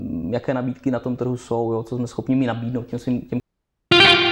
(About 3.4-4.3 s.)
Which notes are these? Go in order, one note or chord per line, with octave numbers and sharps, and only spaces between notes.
F4
G4
F4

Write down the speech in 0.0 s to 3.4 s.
jaké nabídky na tom trhu jsou, jo, co jsme schopni mi nabídnout těm svým těm